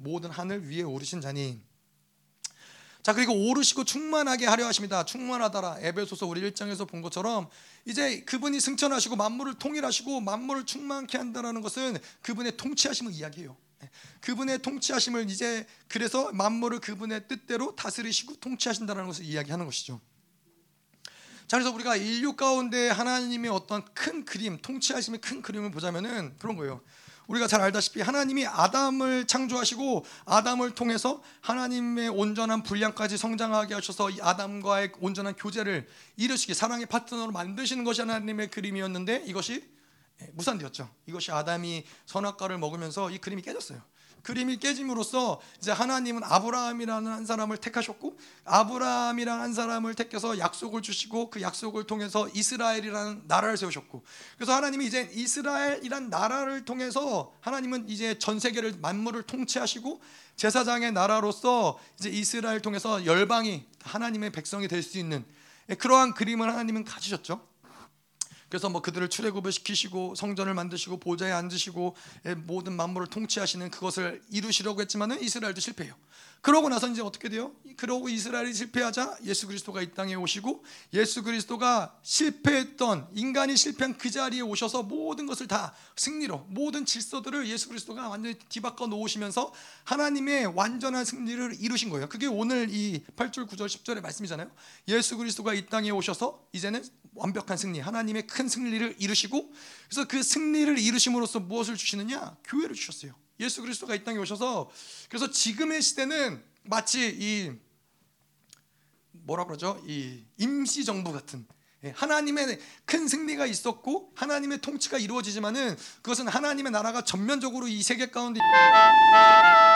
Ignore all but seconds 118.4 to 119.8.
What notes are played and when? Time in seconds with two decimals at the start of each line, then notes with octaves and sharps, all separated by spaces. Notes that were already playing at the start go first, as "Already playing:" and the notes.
Already playing: A5
118.53 C5
118.73 E5
119.14 E5
119.43 F5
119.54 E5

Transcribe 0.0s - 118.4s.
모든 하늘 위에 오르신 자니 자 그리고 오르시고 충만하게 하려 하십니다. 충만하다라 에베소서 우리 1장에서 본 것처럼 이제 그분이 승천하시고 만물을 통일하시고 만물을 충만케 한다라는 것은 그분의 통치하심을 이야기해요. 그분의 통치하심을 이제 그래서 만물을 그분의 뜻대로 다스리시고 통치하신다는 것을 이야기하는 것이죠. 자 그래서 우리가 인류 가운데 하나님의 어떤 큰 그림, 통치하심의 큰 그림을 보자면은 그런 거예요. 우리가 잘 알다시피 하나님이 아담을 창조하시고 아담을 통해서 하나님의 온전한 분량까지 성장하게 하셔서 이 아담과의 온전한 교제를 이루시기 사랑의 파트너로 만드시는 것이 하나님의 그림이었는데 이것이 무산되었죠. 이것이 아담이 선악과를 먹으면서 이 그림이 깨졌어요. 그림이 깨짐으로써 이제 하나님은 아브라함이라는 한 사람을 택하셨고 아브라함이라는 한 사람을 택해서 약속을 주시고 그 약속을 통해서 이스라엘이라는 나라를 세우셨고 그래서 하나님이 이제 이스라엘이란 나라를 통해서 하나님은 이제 전 세계를 만물을 통치하시고 제사장의 나라로서 이제 이스라엘 통해서 열방이 하나님의 백성이 될 수 있는 그러한 그림을 하나님은 가지셨죠. 그래서 뭐 그들을 출애굽을 시키시고 성전을 만드시고 보좌에 앉으시고 예, 모든 만물을 통치하시는 그것을 이루시려고 했지만은 이스라엘도 실패해요. 그러고 나서 이제 어떻게 돼요? 그러고 이스라엘이 실패하자 예수 그리스도가 이 땅에 오시고 예수 그리스도가 실패했던 인간이 실패한 그 자리에 오셔서 모든 것을 다 승리로 모든 질서들을 예수 그리스도가 완전히 뒤바꿔 놓으시면서 하나님의 완전한 승리를 이루신 거예요. 그게 오늘 이 8절, 9절, 10절의 말씀이잖아요. 예수 그리스도가 이 땅에 오셔서 이제는 완벽한 승리, 하나님의 큰 승리를 이루시고 그래서 그 승리를 이루심으로써 무엇을 주시느냐? 교회를 주셨어요. 예수 그리스도가 이 땅에 오셔서 그래서 지금의 시대는 마치 이 뭐라 그러죠? 이 임시 정부 같은 예, 하나님의 큰 승리가 있었고 하나님의 통치가 이루어지지만은 그것은 하나님의 나라가 전면적으로 이 세계 가운데